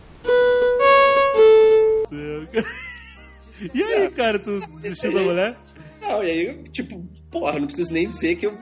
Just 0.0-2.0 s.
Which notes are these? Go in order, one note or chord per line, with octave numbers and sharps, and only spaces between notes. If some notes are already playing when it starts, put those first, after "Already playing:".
B4
C#5
A4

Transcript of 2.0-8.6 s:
céu. E aí, cara, tu desistiu da mulher? Não, e aí, tipo, porra, não preciso nem dizer que eu